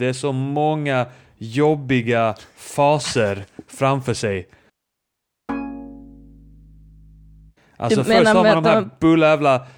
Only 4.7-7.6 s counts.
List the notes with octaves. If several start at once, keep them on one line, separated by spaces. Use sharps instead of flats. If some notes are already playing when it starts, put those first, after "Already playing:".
G#1 A#3 C#4 G#5